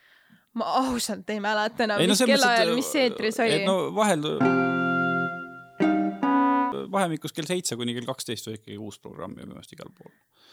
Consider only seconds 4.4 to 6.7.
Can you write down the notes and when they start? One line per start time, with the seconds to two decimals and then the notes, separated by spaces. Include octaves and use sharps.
4.41 C3 F3 G4 F5
5.80 G3 D#4 F5
6.23 B3 C#4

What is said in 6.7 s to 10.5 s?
vahemikus kell seitse kuni kell kaksteist oli ikkagi uus programm minu meelest igal pool